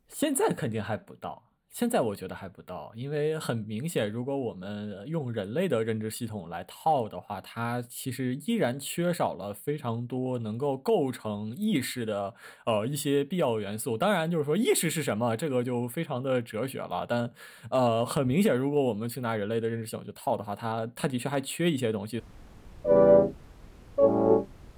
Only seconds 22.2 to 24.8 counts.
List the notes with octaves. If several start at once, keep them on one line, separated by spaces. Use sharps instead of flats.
E2 C#3 G3 B4 D5
A2 G3 C#4 A4 C#5
F#4 A4